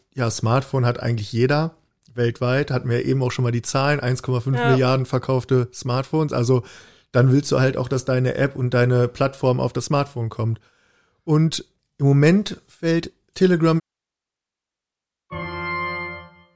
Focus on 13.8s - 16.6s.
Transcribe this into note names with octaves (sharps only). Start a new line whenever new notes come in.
F2 E3 F3 D5 C6